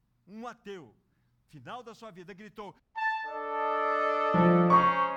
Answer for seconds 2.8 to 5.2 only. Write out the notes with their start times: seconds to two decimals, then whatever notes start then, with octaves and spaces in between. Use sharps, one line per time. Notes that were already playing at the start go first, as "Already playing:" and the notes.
2.97 A5
3.27 D4 A4 D#5
4.34 F3
4.70 G#3 C#4 C5 A#5 C#6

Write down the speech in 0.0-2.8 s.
um ateu, final da sua vida, gritou: